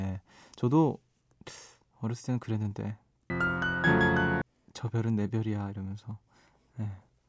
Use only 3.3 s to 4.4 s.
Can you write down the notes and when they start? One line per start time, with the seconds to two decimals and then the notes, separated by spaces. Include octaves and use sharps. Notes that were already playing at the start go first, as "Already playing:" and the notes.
Already playing: F2 C3 F3 B6
3.40 F6
3.62 F#6
3.84 F2 C#3 F#3 A3 G#6
4.01 G#6
4.16 F#6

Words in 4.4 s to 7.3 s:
저 별은 내 별이야 이러면서 예.